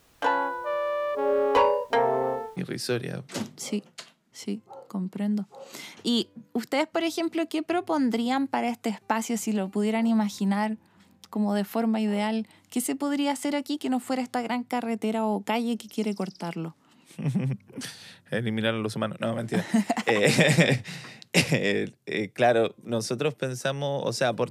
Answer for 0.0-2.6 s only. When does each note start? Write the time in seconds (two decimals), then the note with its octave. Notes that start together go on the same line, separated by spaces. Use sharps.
0.22 F3 C#4 B4 A5
0.66 D5
1.17 C#4 G#4 D5
1.55 B4 C#5 A#5
1.93 C3 A#3 A4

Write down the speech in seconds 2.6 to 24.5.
Irrisoria. Sí, sí, comprendo. Y ustedes, por ejemplo, ¿qué propondrían para este espacio si lo pudieran imaginar como de forma ideal? ¿Qué se podría hacer aquí que no fuera esta gran carretera o calle que quiere cortarlo? Eliminar a los humanos. No, mentira. Eh, eh, eh, claro, nosotros pensamos, o sea, por